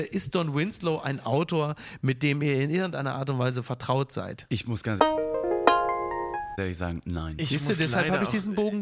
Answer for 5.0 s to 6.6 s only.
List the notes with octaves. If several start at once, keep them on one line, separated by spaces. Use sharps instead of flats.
D#4 D#5
A#4
C5
F4
G#4
F4 G#5
C6
A#5
G#5